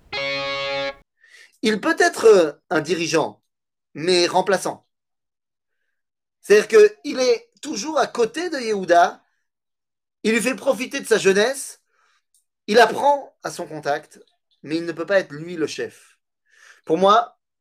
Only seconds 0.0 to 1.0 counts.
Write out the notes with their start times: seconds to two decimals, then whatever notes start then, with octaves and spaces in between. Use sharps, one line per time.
0.13 G#4 C#5